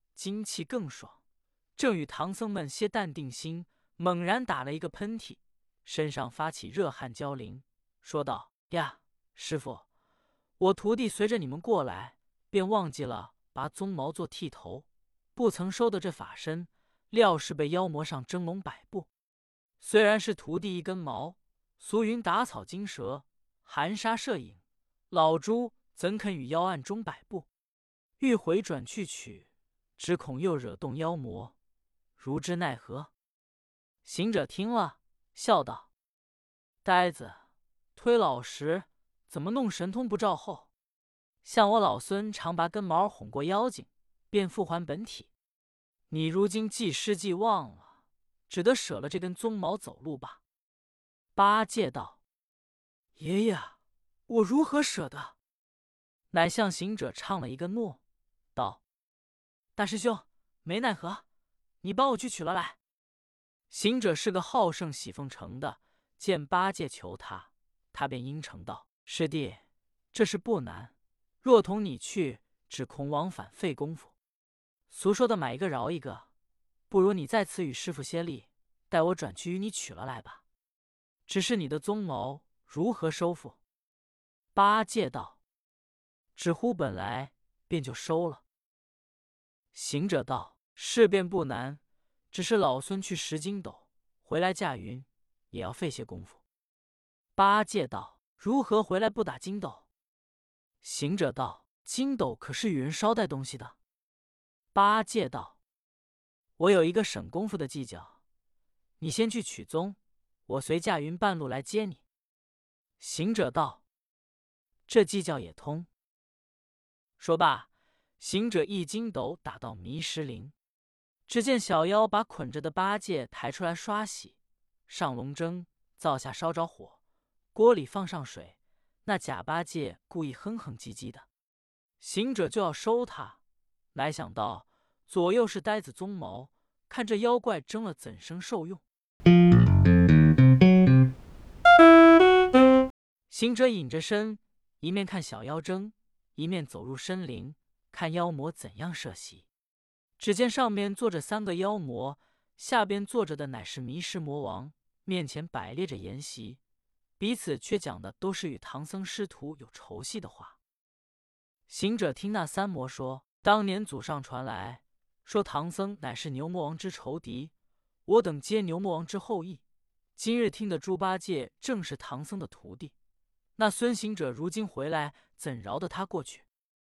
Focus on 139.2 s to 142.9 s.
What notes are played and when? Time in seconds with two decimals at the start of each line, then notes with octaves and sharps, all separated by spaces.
139.26 F3
139.52 A#1
139.66 F#1
139.85 F2
140.09 D#2
140.38 C3
140.61 F#3
140.87 C3
141.65 F5
141.79 E4
142.20 F#4
142.54 C4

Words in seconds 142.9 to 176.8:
行者隐着身，一面看小妖蒸，一面走入深林，看妖魔怎样设席。只见上面坐着三个妖魔，下边坐着的乃是迷失魔王，面前摆列着筵席，彼此却讲的都是与唐僧师徒有仇隙的话。行者听那三魔说，当年祖上传来，说唐僧乃是牛魔王之仇敌，我等皆牛魔王之后裔。今日听得猪八戒正是唐僧的徒弟，那孙行者如今回来，怎饶得他过去？